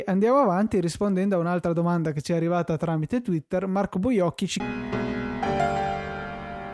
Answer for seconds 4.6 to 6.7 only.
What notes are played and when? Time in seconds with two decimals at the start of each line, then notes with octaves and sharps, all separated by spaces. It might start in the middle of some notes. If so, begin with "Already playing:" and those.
Already playing: C2 B2 G#3 G#5
4.92 C2 B2 G#3
5.43 D#2 D3 G3 G5
5.60 F5
5.76 G4